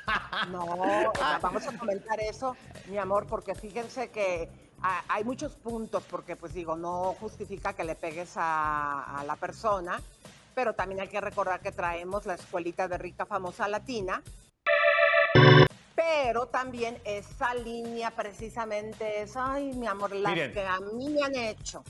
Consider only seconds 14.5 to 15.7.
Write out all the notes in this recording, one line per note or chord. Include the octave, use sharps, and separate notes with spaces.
D5 E5
B2 D3 F#4 C5 B5 A6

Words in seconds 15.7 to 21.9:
pero también esa línea precisamente es, ay, mi amor, las Miren. que a mí me han hecho.